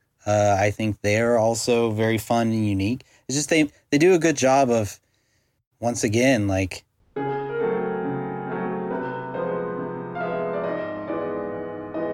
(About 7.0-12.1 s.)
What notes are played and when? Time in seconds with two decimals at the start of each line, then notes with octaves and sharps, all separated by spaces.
7.16 C#3 G#4
7.49 A#4
7.60 F#3 A3 C4 A4
8.03 C#3
8.47 F#3 A3 C4
8.91 C3 B4
9.34 F3 G#3 B3 C5
9.78 C3
10.15 F5
10.20 F3 G#3 B3 E5
10.53 D5
10.64 G#2 D#5
11.07 E3 G#3 B3 D5
11.52 G#2
11.94 E3 G#3 B3 D#5